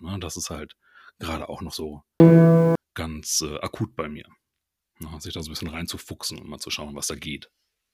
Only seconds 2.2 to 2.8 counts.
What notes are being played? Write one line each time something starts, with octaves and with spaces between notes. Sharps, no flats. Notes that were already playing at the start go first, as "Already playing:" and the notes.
Already playing: E3